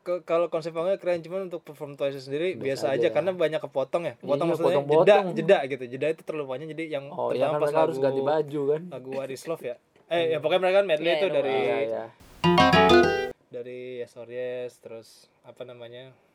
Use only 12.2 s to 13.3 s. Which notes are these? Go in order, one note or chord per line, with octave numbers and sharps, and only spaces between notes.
F3 B5
C4 D#5 F#5 B5 C#6
F#3 C#4 A4 E5 G#6
B3 F4 D#6 F#6
G4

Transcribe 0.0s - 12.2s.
kalau konsep panggungnya keren cuman untuk perform Twice sendiri biasa, Biasa aja. aja. karena banyak kepotong ya. Kepotong Iya, maksudnya jeda potong-potong. jeda gitu. Jeda itu terlalu banyak jadi yang oh iya pertama kan pas mereka harus lagu- ganti baju kan lagu What is Love ya. Eh ya pokoknya mereka kan medley Iya, itu iya, dari iya iya